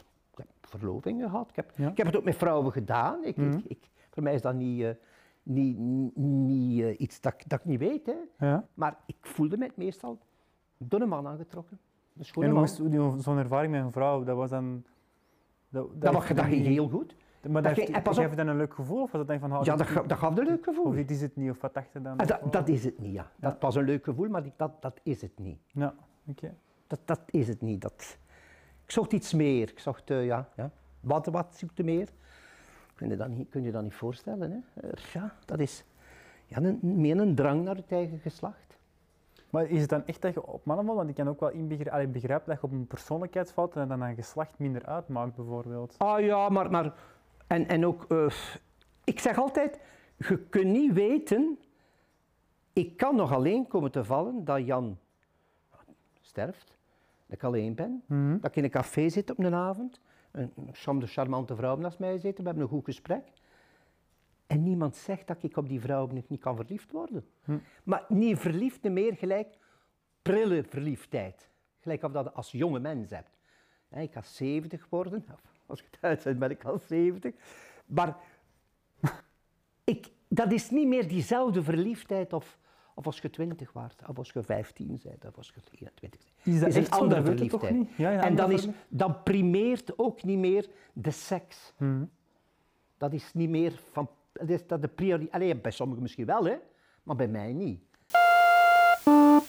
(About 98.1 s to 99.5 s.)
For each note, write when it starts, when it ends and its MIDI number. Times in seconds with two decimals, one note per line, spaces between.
98.15 98.94 77
99.07 99.38 62